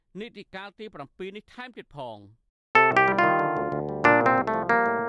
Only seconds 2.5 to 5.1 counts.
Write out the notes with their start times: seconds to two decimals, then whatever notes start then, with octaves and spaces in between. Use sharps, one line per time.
2.75 C3 A4
2.92 C2 G4
3.08 G3
3.19 F4
3.24 D#3
3.39 D3
3.57 D2
3.72 D2
3.89 G3
4.04 A#2 D4
4.21 C2 C4
4.38 C2
4.47 A3
4.54 F3
4.69 G3 A#3
4.86 A2